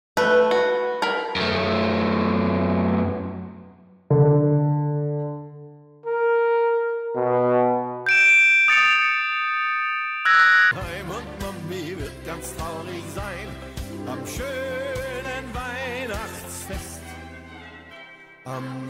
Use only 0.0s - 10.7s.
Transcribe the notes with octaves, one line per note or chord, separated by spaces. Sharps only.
A3 B4
F#4
A#4 B5
F#2 A3
D3
A#4
B2
G6 D7 E7
D#6 A6 C#7 F7
E6 F#6 G#6 A#6